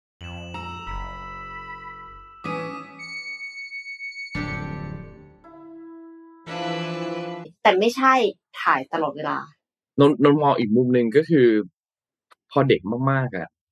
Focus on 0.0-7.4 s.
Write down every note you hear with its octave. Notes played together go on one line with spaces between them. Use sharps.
F2 E7 F#7
A#5 E6 E7
F#1 B5 E6
E3 C#4 D6 D#6 B6 D#7
C#7
D1 F2 D4 G4 A4
E4
E3 F3 D4 E4 A4 B4 F5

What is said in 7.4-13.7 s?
แต่ไม่ใช่ถ่ายตลอดเวลานนนนมองอีกมุมหนึ่งก็คือพอเด็กมากๆอะ